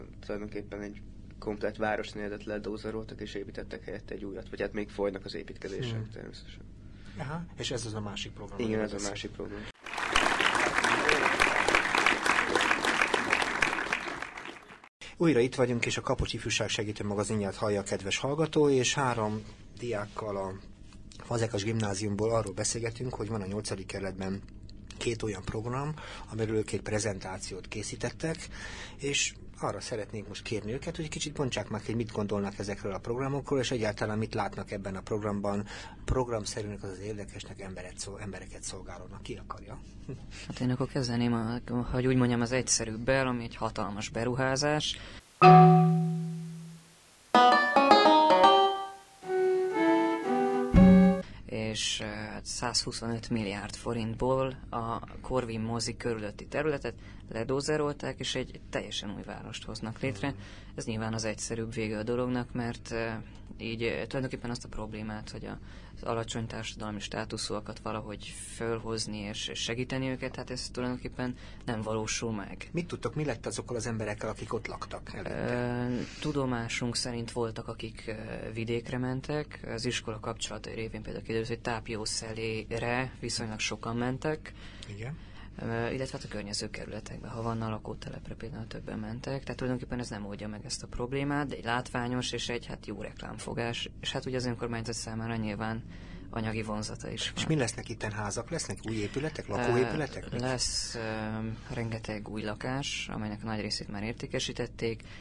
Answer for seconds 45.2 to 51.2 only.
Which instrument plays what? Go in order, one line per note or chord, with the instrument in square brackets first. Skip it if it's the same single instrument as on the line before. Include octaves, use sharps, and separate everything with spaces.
[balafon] E3 F#4 F#5 D6
[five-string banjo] B3
D5
C#4
G#4
D#4
F#3
G4
[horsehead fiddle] F#4
E4 A4
B3 G4
[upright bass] F#3 C#4 [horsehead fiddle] G4 C#5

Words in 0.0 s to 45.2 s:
tulajdonképpen egy komplet városnéletet ledózeroltak és építettek helyette egy újat, vagy hát még folynak az építkezések hmm. természetesen. Aha, és ez az a másik program. Igen, ez a másik program. Újra itt vagyunk, és a Kapocs Ifjúság Segítő Magazinját hallja a kedves hallgató, és három diákkal a Fazekas Gimnáziumból arról beszélgetünk, hogy van a nyolcadik kerületben két olyan program, amiről egy prezentációt készítettek, és arra szeretnénk most kérni őket, hogy kicsit bontsák meg, hogy mit gondolnak ezekről a programokról, és egyáltalán mit látnak ebben a programban, programszerűnek az az érdekesnek emberet, szol, embereket szolgálónak. Ki akarja? Hát én akkor kezdeném, hogy úgy mondjam, az egyszerűbbel, ami egy hatalmas beruházás,